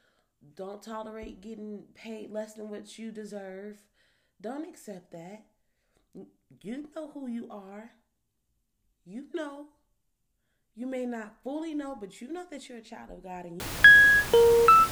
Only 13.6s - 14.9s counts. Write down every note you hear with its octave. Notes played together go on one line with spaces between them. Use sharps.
G#6
A#4
E6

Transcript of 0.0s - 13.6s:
Don't tolerate getting paid less than what you deserve. Don't accept that. You know who you are. You know you may not fully know, but you know that you're a child of God and